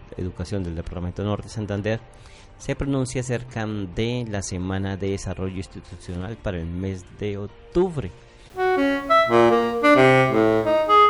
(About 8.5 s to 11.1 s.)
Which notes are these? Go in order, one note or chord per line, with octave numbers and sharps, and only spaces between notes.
F#4
C#4
E5
A#2
A#3
D4
C3
A2
D#4
G#4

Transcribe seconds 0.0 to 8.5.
Educación del Departamento Norte de Santander se pronuncie acerca de la Semana de Desarrollo Institucional para el mes de octubre.